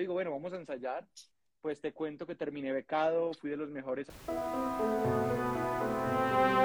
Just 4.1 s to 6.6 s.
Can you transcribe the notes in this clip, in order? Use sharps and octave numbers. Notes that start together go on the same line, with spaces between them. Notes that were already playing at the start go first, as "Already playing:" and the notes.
B3 E4
C4
A3
B2
B4
E4
A3 C4
B2
G3